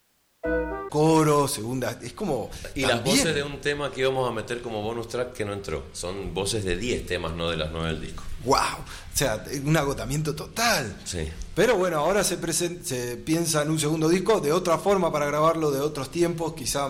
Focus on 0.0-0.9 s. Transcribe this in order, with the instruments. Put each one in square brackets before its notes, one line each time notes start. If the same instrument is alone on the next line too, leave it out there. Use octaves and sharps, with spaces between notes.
[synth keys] A#1 D#4 E5 [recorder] B4
[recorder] G4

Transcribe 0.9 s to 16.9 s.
coro, segunda, es como... Y las voces de un tema que íbamos a meter como bonus track que no entró. Son voces de 10 temas, no de las 9 del disco. ¡Wow! O sea, un agotamiento total. Sí. Pero bueno, ahora se, se piensa en un segundo disco de otra forma para grabarlo, de otros tiempos, quizá